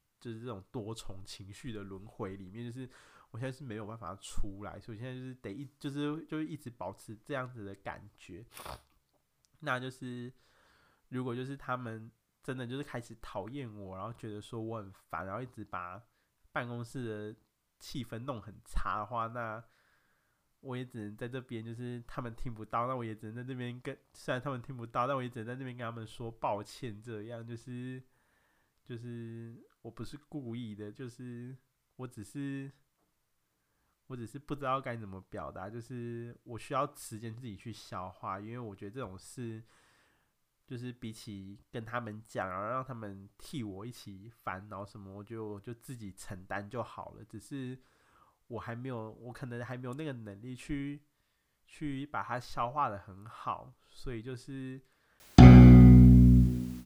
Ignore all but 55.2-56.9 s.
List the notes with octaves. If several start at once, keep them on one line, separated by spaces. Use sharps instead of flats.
B1 B2